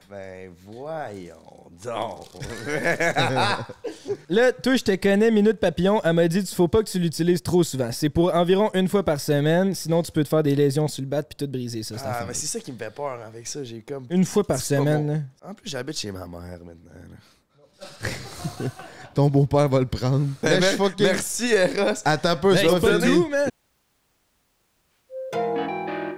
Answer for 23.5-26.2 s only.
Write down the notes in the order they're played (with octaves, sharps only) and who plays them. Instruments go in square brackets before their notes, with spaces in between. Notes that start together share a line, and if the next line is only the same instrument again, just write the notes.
[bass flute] C5
[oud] G#2 E3 F5 [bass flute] A#4
[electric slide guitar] C#4 F#5
[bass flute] F#4 [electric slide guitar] G5
[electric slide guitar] D#4 F4 D5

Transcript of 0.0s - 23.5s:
Ben, voyons donc. Là, toi, je te connais, Minute Papillon. Elle m'a dit qu'il faut pas que tu l'utilises trop souvent. C'est pour environ une fois par semaine. Sinon, tu peux te faire des lésions sur le bat puis tout briser, ça. ah, mais c'est ça qui me fait peur avec ça. J'ai comme. Une fois par semaine. bon. En plus, j'habite chez ma mère maintenant. là. Ton beau-père va le prendre. Fucking- Merci, Eros. Attends un peu, Ben, je vais nous, man.